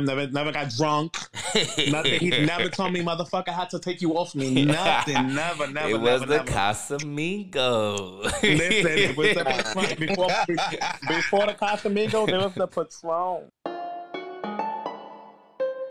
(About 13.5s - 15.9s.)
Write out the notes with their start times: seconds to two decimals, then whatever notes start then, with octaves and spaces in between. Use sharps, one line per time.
13.66 F4
14.14 F#4
14.44 G#3
14.59 A5
14.86 B5
15.60 C5